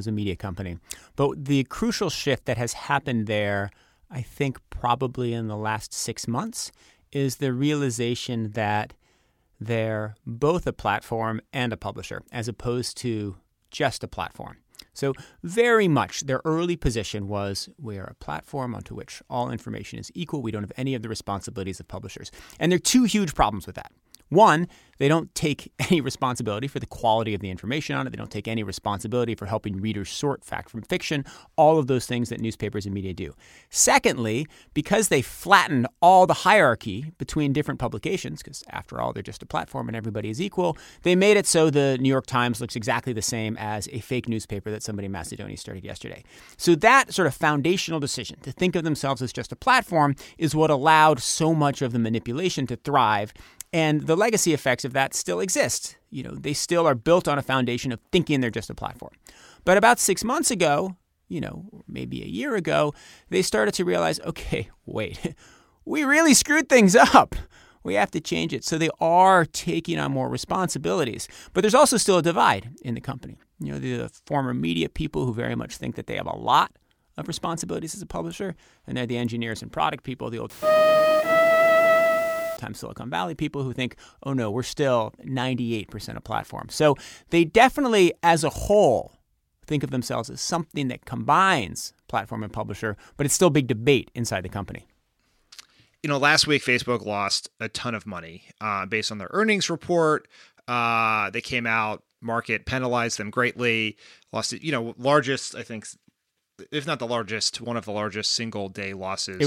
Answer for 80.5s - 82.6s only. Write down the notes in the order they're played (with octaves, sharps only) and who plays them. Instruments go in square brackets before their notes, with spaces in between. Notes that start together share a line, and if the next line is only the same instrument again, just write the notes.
[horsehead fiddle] D#5
E5